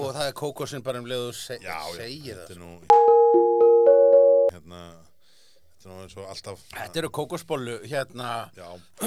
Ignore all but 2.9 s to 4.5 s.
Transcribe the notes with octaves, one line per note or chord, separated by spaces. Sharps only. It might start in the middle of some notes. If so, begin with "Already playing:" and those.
Already playing: A#4 G#5
A#4
F4
A#4
C#5
C#5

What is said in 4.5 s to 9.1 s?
hérna Þetta er nú eins og alltaf Þetta eru kókosbollu, hérna. Já,